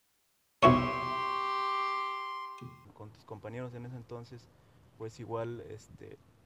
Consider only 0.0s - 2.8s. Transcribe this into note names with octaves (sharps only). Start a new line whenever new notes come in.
B1 E4 G4 C#5 C6 C#6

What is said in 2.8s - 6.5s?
con tus compañeros en ese entonces, pues igual este,